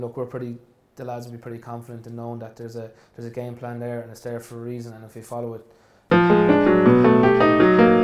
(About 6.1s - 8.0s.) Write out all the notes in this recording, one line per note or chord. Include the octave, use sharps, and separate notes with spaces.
F3
G#3
D4
F#3
B2
A3
G4
D#4
F#3
A#3